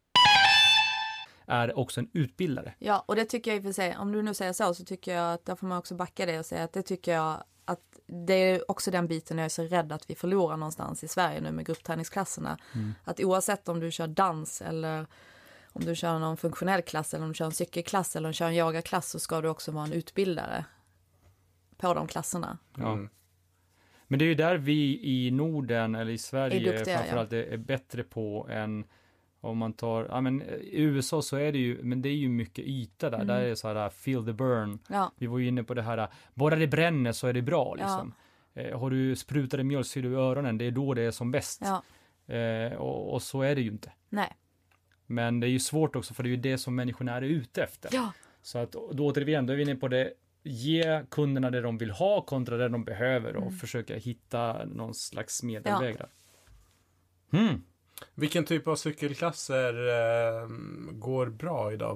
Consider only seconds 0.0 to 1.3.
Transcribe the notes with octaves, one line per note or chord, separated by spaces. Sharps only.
B5
G#5
G5
A5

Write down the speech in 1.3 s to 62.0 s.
är också en utbildare. Ja, och det tycker jag i och för sig, om du nu säger så, så tycker jag att där får man också backa det och säga att det tycker jag att det är också den biten jag är så rädd att vi förlorar någonstans i Sverige nu med gruppträningsklasserna. Att oavsett om du kör dans eller om du kör någon funktionell klass eller om du kör en cykelklass eller om du kör en yogaklass så ska du också vara en utbildare på de klasserna. Ja. Mm. Men det är ju där vi i Norden eller i Sverige Är duktiga, framförallt är, är bättre på än om man tar, ja men i USA så är det ju, men det är ju mycket yta där, där är det så här feel the burn. Ja, Vi var ju inne på det här, bara det bränner så är det bra liksom. Eh, har du sprutade mjölksyra i öronen, det är då det är som bäst. ja, Eh, och, och så är det ju inte. nej, Men det är ju svårt också, för det är ju det som människorna är ute efter. ja, Så att då återigen, då är vi inne på det, ge kunderna det de vill ha kontra det de behöver och försöka hitta någon slags medelväg där. Hmm. Vilken typ av cykelklasser eh, går bra idag?